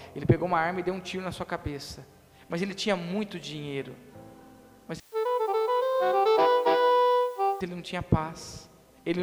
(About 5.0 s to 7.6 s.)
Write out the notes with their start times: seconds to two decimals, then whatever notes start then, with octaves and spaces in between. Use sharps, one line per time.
5.14 A4
5.25 B4
5.39 A4
5.47 G4
5.53 A4
5.67 B4
5.82 C5
6.01 F#4
6.13 G4
6.25 A4
6.38 E4 G4 B4
6.66 E4 G4 B4
7.38 G4